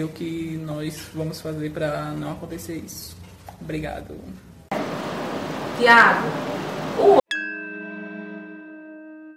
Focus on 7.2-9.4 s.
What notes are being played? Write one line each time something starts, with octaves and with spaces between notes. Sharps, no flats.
F#3 G#3 D#4 E4 G6 G#6 E7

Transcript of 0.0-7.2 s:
o que nós vamos fazer para não acontecer isso. Obrigado. Tiago, o